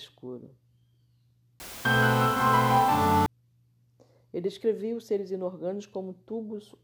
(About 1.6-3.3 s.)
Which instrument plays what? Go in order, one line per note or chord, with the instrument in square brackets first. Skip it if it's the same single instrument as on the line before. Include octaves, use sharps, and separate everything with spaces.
[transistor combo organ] B2 A3 C4 [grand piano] G6
[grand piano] F#6
E6
[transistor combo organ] B2 A3 C4 [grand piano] C6
[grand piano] B5
G5
[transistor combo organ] F#2 D3 A3 D4 [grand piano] A5